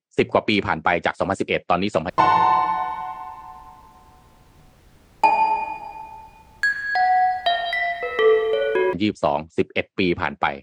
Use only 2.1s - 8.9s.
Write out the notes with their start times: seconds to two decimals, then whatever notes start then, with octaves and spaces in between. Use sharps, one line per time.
2.18 F#5 A5 A#5 C6
5.24 A5
6.63 G#6
6.95 F#5
7.46 F5
7.73 B6
8.03 B4
8.19 A4
8.53 C#5
8.75 F#4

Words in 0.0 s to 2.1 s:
สิบกว่าปีผ่านไปจาก 2011 ตอนนี้